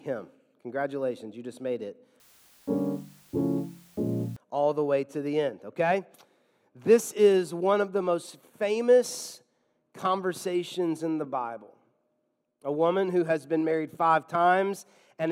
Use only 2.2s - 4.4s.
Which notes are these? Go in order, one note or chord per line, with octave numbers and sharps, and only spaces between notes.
D3 G3 A#3 C#4
C#3 F3 A3 C#4 E4
A#2 F3 G#3 C#4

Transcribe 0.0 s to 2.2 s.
him. Congratulations, you just made it